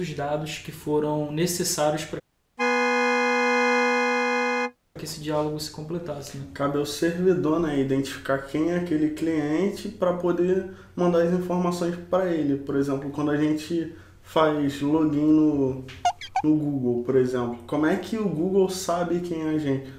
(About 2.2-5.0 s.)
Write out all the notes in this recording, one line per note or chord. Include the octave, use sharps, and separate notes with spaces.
B3 G#5 C6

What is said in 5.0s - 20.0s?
que esse diálogo se completasse. Né? Cabe ao servidor né, identificar quem é aquele cliente para poder mandar as informações para ele. Por exemplo, quando a gente faz login no, no Google, por exemplo, como é que o Google sabe quem é a gente?